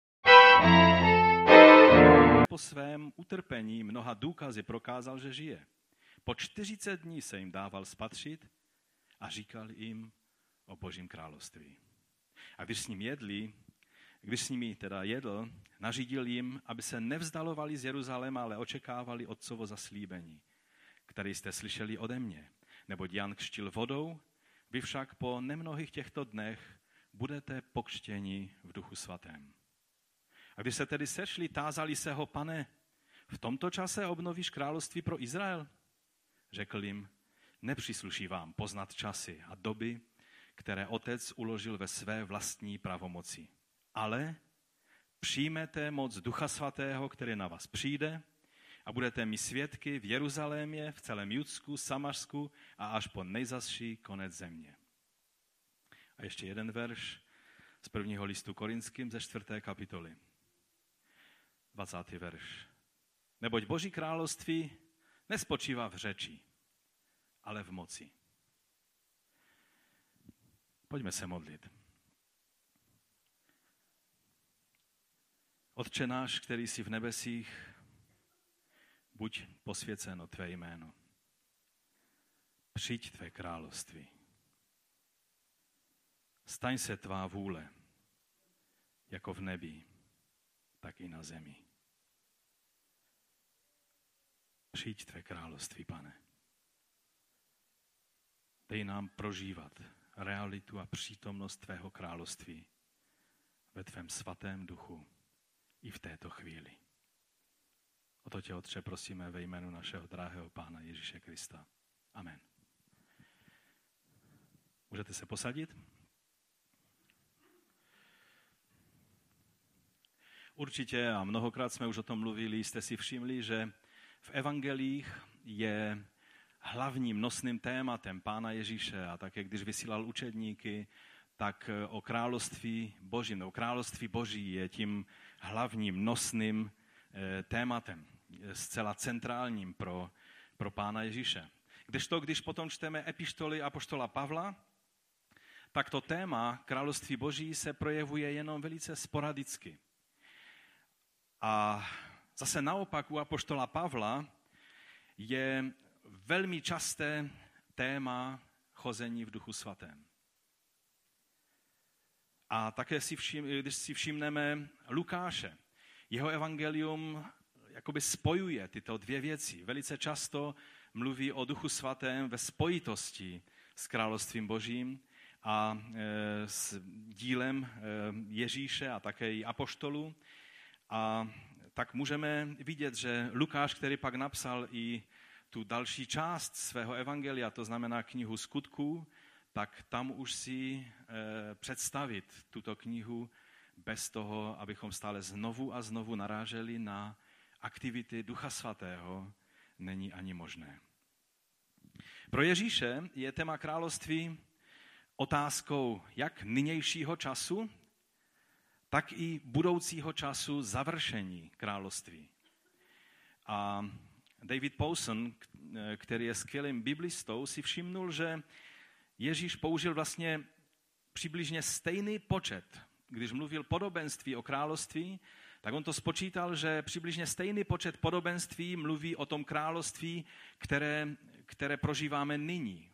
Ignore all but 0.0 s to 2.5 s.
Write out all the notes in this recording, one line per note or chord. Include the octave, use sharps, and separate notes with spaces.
B4 G5 B5 C#6 E6 G6
F2 E4 A#5
A4
D#4 G4 A4 B4 C5 D#5
E2 A#2 D3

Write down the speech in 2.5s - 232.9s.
po svém utrpení mnoha důkazy prokázal, že žije. Po 40 dní se jim dával spatřit a říkal jim o Božím království. A když s ním jedli, když s nimi teda jedl, nařídil jim, aby se nevzdalovali z Jeruzaléma, ale očekávali otcovo zaslíbení, které jste slyšeli ode mě. Nebo Jan křtil vodou, vy však po nemnohých těchto dnech budete pokřtěni v duchu svatém. A když se tedy sešli, tázali se ho, pane, v tomto čase obnovíš království pro Izrael? Řekl jim, nepřísluší vám poznat časy a doby, které otec uložil ve své vlastní pravomoci ale přijmete moc Ducha Svatého, který na vás přijde a budete mi svědky v Jeruzalémě, v celém Judsku, Samařsku a až po nejzasší konec země. A ještě jeden verš z prvního listu korinským ze čtvrté kapitoly. 20. verš. Neboť Boží království nespočívá v řeči, ale v moci. Pojďme se modlit. Otče náš, který jsi v nebesích, buď posvěceno tvé jméno. Přijď tvé království. Staň se tvá vůle, jako v nebi, tak i na zemi. Přijď tvé království, pane. Dej nám prožívat realitu a přítomnost tvého království ve tvém svatém duchu i v této chvíli. O to tě, Otče, prosíme ve jménu našeho drahého Pána Ježíše Krista. Amen. Můžete se posadit? Určitě a mnohokrát jsme už o tom mluvili, jste si všimli, že v evangelích je hlavním nosným tématem Pána Ježíše a také když vysílal učedníky, tak eh, o království božím, o království boží je tím hlavním nosným eh, tématem, zcela centrálním pro, pro pána Ježíše. Kdežto, když potom čteme epištoly apoštola Pavla, tak to téma království boží se projevuje jenom velice sporadicky. A zase naopak u apoštola Pavla je velmi časté téma chození v duchu svatém. A také si všim, když si všimneme Lukáše, jeho evangelium jakoby spojuje tyto dvě věci. Velice často mluví o duchu svatém ve spojitosti s královstvím božím a e, s dílem e, Ježíše a také i apoštolů. A tak můžeme vidět, že Lukáš, který pak napsal i tu další část svého evangelia, to znamená knihu skutků, tak tam už si eh, představit tuto knihu bez toho, abychom stále znovu a znovu naráželi na aktivity Ducha Svatého, není ani možné. Pro Ježíše je téma království otázkou jak nynějšího času, tak i budoucího času završení království. A David Powson, který je skvělým biblistou, si všimnul, že Ježíš použil vlastně přibližně stejný počet, když mluvil podobenství o království, tak on to spočítal, že přibližně stejný počet podobenství mluví o tom království, které, které prožíváme nyní,